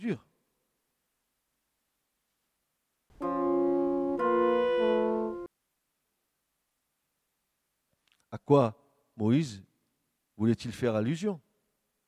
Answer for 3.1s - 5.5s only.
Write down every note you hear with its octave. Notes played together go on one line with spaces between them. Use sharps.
F3 C#4
A#3 F4 B4
A3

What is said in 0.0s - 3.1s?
dur?